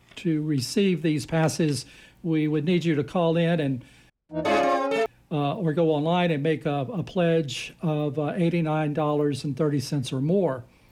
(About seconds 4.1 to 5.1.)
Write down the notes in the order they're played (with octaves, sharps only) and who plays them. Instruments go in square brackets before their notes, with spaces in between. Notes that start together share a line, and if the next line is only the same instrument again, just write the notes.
[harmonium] D#2 E3 D#4
[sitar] G2 G#3 G#4 [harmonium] C#4 F4 D5
[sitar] C4
[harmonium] C#4
[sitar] A3 A4